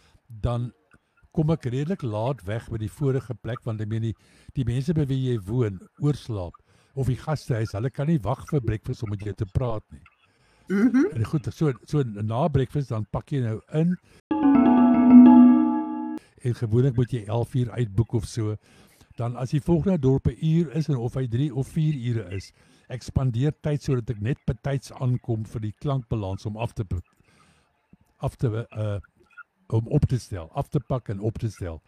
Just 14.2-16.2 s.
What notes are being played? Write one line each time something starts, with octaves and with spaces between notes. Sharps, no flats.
D#4
C#4
B3
D#4
D#4
B3
B3
D#4